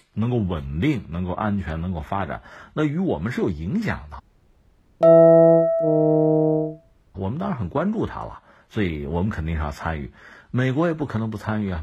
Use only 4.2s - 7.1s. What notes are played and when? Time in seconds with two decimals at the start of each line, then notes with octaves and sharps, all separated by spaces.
5.03 E3 E5
5.83 D#3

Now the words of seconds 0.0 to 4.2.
能够稳定，能够安全，能够发展，那与我们是有影响的。